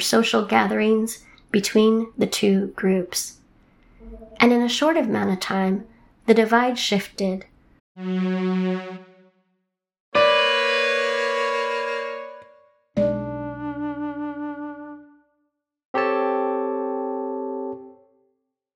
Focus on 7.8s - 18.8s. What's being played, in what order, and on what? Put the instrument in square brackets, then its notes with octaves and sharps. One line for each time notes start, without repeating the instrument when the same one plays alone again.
[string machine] F#3
[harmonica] A#3 [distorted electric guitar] B4 [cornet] C#5 [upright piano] D5
[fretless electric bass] B1 G#3 [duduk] D4 [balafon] D5
[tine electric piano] C4 G4 A4 C#5 A5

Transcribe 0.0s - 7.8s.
social gatherings between the two groups. And in a short amount of time, the divide shifted